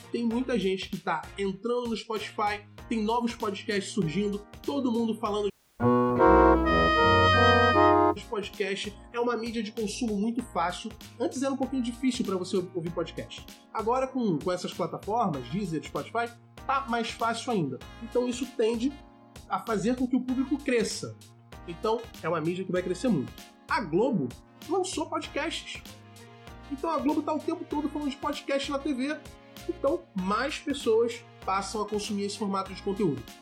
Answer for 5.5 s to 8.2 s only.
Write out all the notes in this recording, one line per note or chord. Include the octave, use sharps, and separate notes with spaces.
B2
B1 E4 F#4 A#4 C5
E2 D#5
F#2 A2 A#4
A#3 B3 G6
D#4 F4 G#4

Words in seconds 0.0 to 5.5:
Tem muita gente que está entrando no Spotify, tem novos podcasts surgindo, todo mundo falando